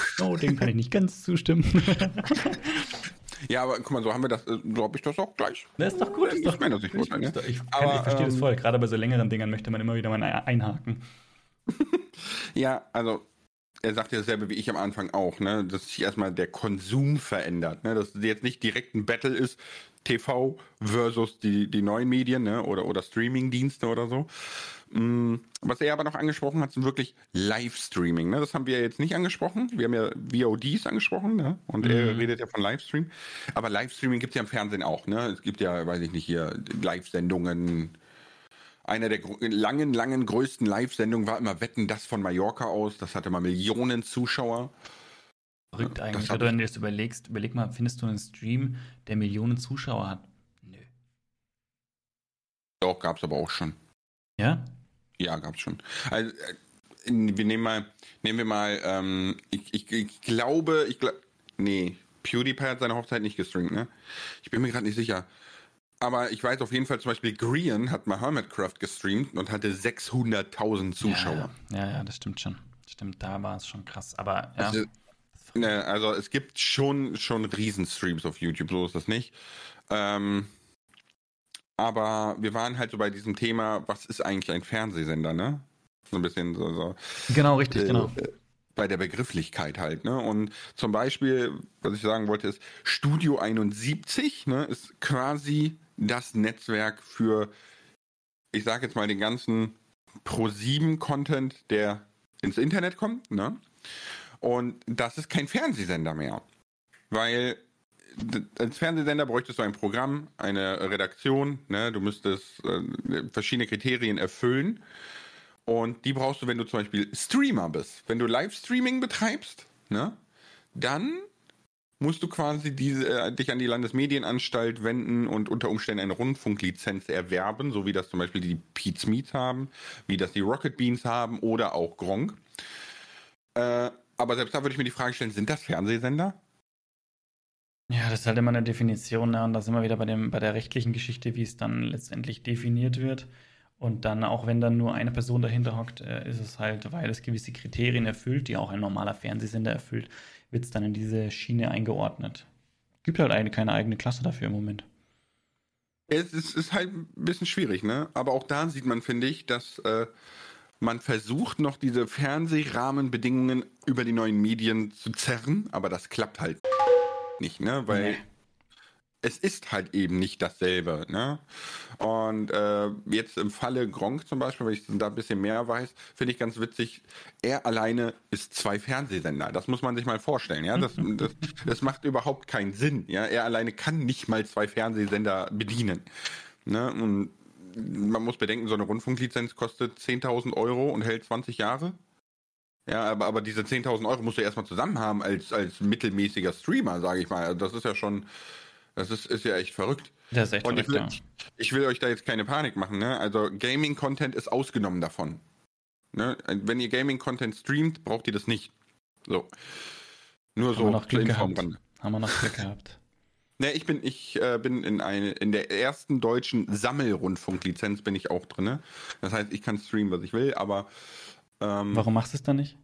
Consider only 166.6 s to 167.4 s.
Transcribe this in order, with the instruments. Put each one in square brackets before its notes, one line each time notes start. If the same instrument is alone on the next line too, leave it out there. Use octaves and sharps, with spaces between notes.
[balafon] C5
D6
G#5
B4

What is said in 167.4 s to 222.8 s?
nicht, ne? Weil nee es ist halt eben nicht dasselbe. Ne? Und äh, jetzt im Falle Gronk zum Beispiel, wenn ich da ein bisschen mehr weiß, finde ich ganz witzig, er alleine ist zwei Fernsehsender. Das muss man sich mal vorstellen. Ja, das, das, das macht überhaupt keinen Sinn. Ja, er alleine kann nicht mal zwei Fernsehsender bedienen. Ne? Und man muss bedenken, so eine Rundfunklizenz kostet 10.000 Euro und hält 20 Jahre. Ja, aber, aber diese 10.000 Euro musst du erstmal zusammen haben als, als mittelmäßiger Streamer, sage ich mal. Das ist ja schon, das ist, ist ja echt verrückt. Das ist echt Und verrückt, ich will, ja. ich will euch da jetzt keine Panik machen, ne? Also Gaming-Content ist ausgenommen davon. Ne? Wenn ihr Gaming-Content streamt, braucht ihr das nicht. So. Nur Haben so wir noch Glück gehabt. Haben wir noch Glück gehabt. Ne, ich bin, ich äh, bin in eine, in der ersten deutschen Sammelrundfunklizenz bin ich auch drin. Das heißt, ich kann streamen, was ich will, aber ähm, Warum machst du es dann nicht?